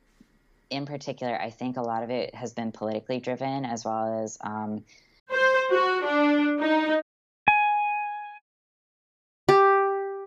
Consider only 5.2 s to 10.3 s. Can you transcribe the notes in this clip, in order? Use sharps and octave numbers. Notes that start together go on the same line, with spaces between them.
C5
F#4
D4
D#4
G#5
G4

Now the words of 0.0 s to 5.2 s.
in particular, I think a lot of it has been politically driven as well as um,